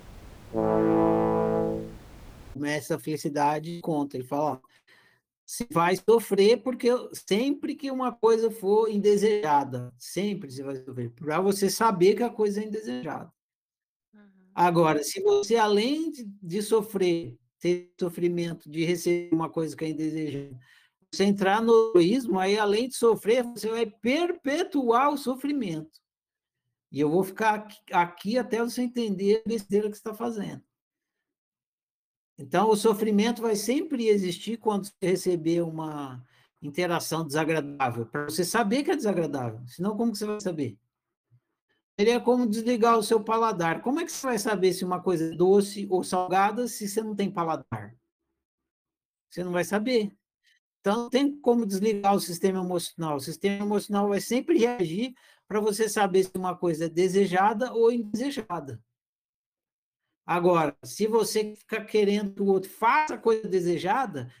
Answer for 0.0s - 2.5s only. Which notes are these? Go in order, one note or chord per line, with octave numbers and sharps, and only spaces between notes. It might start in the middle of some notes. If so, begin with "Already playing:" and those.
A2 E3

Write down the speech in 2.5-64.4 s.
Mestre da Felicidade conta, ele fala, ó, você vai sofrer porque sempre que uma coisa for indesejada, sempre você vai sofrer, para você saber que a coisa é indesejada. Uhum. Agora, se você, além de, de, sofrer, ter sofrimento de receber uma coisa que é indesejada, você entrar no egoísmo, aí além de sofrer, você vai perpetuar o sofrimento. E eu vou ficar aqui até você entender a besteira que você está fazendo. Então, o sofrimento vai sempre existir quando você receber uma interação desagradável, para você saber que é desagradável. Senão, como que você vai saber? Seria como desligar o seu paladar. Como é que você vai saber se uma coisa é doce ou salgada se você não tem paladar? Você não vai saber. Então, não tem como desligar o sistema emocional. O sistema emocional vai sempre reagir para você saber se uma coisa é desejada ou indesejada. Agora, se você ficar querendo que o outro faça a coisa desejada,